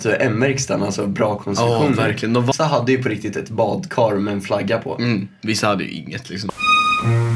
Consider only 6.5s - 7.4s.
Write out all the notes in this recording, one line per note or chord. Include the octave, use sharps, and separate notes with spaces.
D#6
A#2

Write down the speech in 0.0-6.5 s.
till M-verkstan, alltså bra Ja, konstruktioner. verkligen. De var, Vissa hade ju på riktigt ett badkar med en flagga på. mm, vissa hade ju inget liksom.